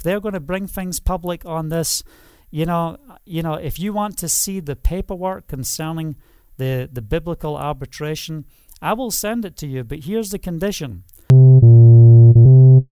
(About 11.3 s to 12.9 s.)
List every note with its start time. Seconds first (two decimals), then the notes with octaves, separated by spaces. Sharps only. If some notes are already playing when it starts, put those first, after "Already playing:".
Already playing: C3
11.62 A#2
12.35 A#2
12.45 C3